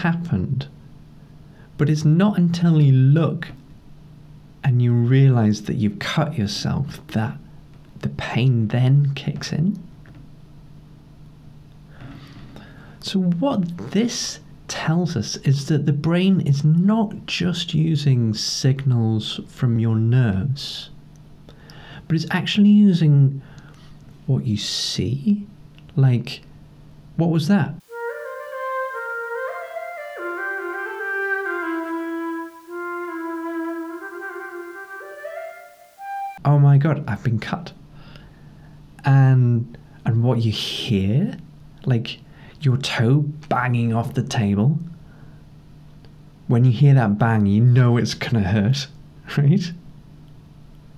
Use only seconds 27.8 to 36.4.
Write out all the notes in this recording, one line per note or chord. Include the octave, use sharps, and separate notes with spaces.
A#4
D5
C5
D5
C5
A#4
C5
F5
E5
F5
D5
F4
G4
F4
G4
A4
G4
G4
F4
E4
E4
F4
E4
F4
G4
F4
G4
F4
G4
F4
G4
G4
D5
D5
E5
F5
G5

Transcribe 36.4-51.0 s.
Oh my god, I've been cut. And and what you hear, like your toe banging off the table. When you hear that bang, you know it's to hurt, right?